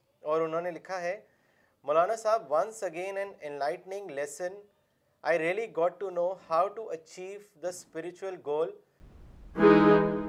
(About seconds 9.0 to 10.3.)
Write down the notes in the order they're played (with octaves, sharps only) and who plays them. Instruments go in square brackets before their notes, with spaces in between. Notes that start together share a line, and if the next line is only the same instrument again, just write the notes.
[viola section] E3 G#3 D#4 G#4